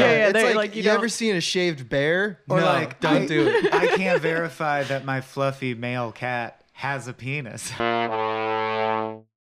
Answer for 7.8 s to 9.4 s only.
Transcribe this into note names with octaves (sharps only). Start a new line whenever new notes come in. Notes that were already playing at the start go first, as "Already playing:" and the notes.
Already playing: A#2
A2